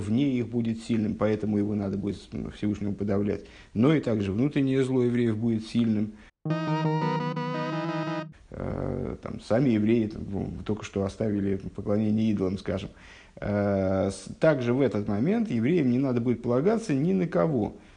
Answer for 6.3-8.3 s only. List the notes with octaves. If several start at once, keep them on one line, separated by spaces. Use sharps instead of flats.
D#3
E3 D#4
D#3 A#4
D#3 A#4
F#3 B3
B3
B3
D#4
E3
D#4
E3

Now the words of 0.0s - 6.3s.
вне их будет сильным, поэтому его надо будет Всевышнему подавлять, но и также внутреннее зло евреев будет сильным,